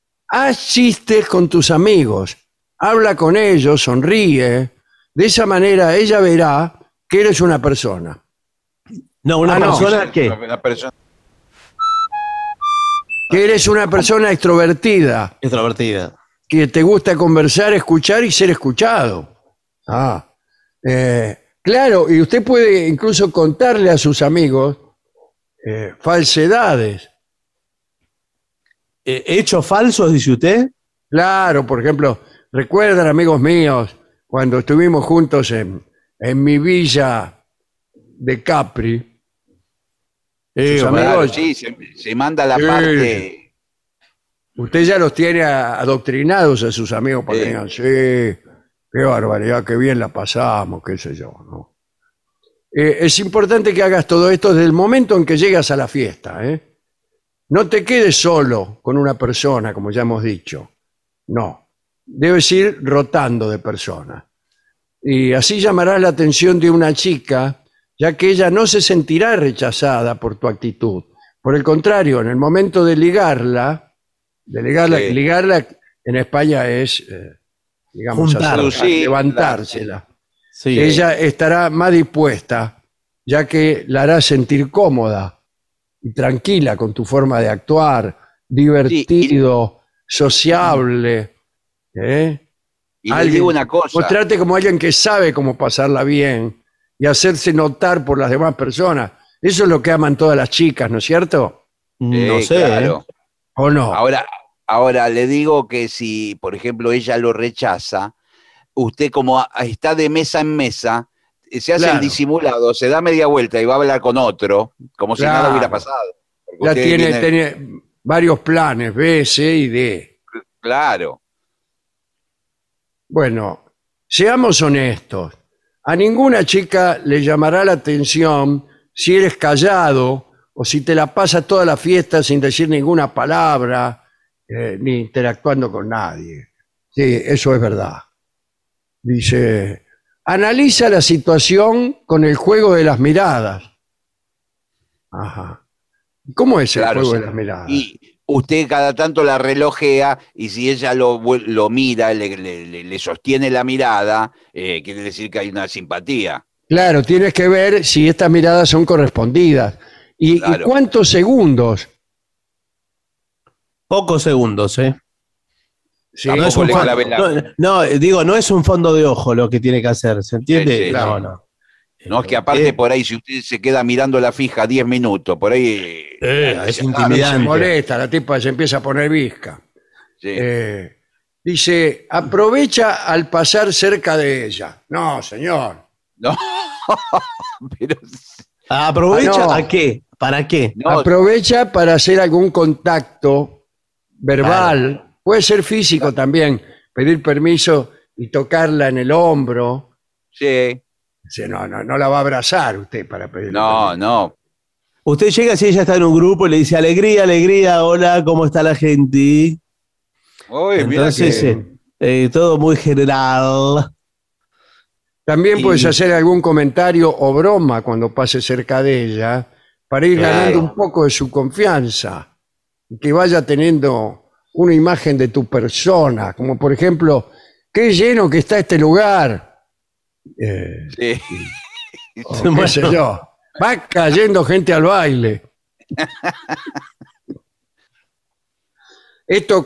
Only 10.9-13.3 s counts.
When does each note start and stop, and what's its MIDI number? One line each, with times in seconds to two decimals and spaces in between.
11.80 12.05 88
12.12 12.52 80
12.61 12.97 86
13.10 13.26 100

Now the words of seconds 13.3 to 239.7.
que eres una persona extrovertida, extrovertida. que te gusta conversar, escuchar y ser escuchado. Ah, eh, claro, y usted puede incluso contarle a sus amigos eh, falsedades. Eh, ¿Hechos falsos, dice usted? Claro, por ejemplo, recuerdan amigos míos cuando estuvimos juntos en, en mi villa de Capri. Eh, Sus Claro, amigos, sí, se, se manda la parte. usted ya los tiene adoctrinados a sus amigos para que digan, sí, qué barbaridad, qué bien la pasamos, qué sé yo, ¿no? Eh, es importante que hagas todo esto desde el momento en que llegas a la fiesta, ¿eh? No te quedes solo con una persona, como ya hemos dicho. No. Debes ir rotando de persona. Y así llamarás la atención de una chica, ya que ella no se sentirá rechazada por tu actitud. Por el contrario, en el momento de ligarla, de ligarla, Sí. ligarla en España es, eh, digamos, Juntar. hacer- Sí, levantársela Sí. ella estará más dispuesta, ya que la hará sentir cómoda y tranquila con tu forma de actuar, divertido, sociable. ¿eh? Y le digo una cosa. Mostrarte como alguien que sabe cómo pasarla bien y hacerse notar por las demás personas. Eso es lo que aman todas las chicas, ¿no es cierto? no sé. claro. ¿eh? ¿O no? Ahora, ahora le digo que si, por ejemplo, ella lo rechaza, usted como está de mesa en mesa, eh, se hace Claro. el disimulado, se da media vuelta y va a hablar con otro, como si nada Claro. hubiera pasado. Ya tiene, viene- tiene varios planes, B, C y D. Claro. Bueno, seamos honestos. A ninguna chica le llamará la atención si eres callado o si te la pasas toda la fiesta sin decir ninguna palabra eh, ni interactuando con nadie. Sí, eso es verdad. Dice, analiza la situación con el juego de las miradas. Ajá. ¿Cómo es el Claro, juego sí. de las miradas? Y usted cada tanto la relojea y si ella lo, mira, le, le- le- le sostiene la mirada, eh, quiere decir que hay una simpatía. Claro, tienes que ver si estas miradas son correspondidas. ¿Y, cuántos segundos? Pocos segundos, ¿eh? Sí, no, es Tampoco un le fondo- clave la- no, no, digo, no es un fondo de ojo lo que tiene que hacer, ¿se entiende? Sí, sí, no, claro. no. No, es que aparte Eh, por ahí, si usted se queda mirando la fija 10 minutos, por ahí. Eh, es se- se intimidante. molesta, la tipa se empieza a poner visca. Sí. Eh, dice, aprovecha al pasar cerca de ella. No, señor. No, pero ¿Aprovecha Ah, no. a qué? ¿Para qué? no, Aprovecha para hacer algún contacto verbal. Puede ser físico también. Pedir permiso y tocarla en el hombro. sí, Dice, no, no, no la va a abrazar usted para pedir no, no. Usted llega si ella está en un grupo y le dice alegría, alegría, hola, ¿cómo está la gente? Uy, mira Entonces, que- eh, eh, todo muy general. También Y- puedes hacer algún comentario o broma cuando pase cerca de ella para ir Claro. ganando un poco de su confianza y que vaya teniendo una imagen de tu persona, como por ejemplo, qué lleno que está este lugar. Eh, sí. o qué sé yo. Va cayendo gente al baile. Esto